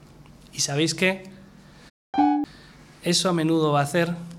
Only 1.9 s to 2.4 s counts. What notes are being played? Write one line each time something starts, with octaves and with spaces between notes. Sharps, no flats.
G5
D4 F#5 G#5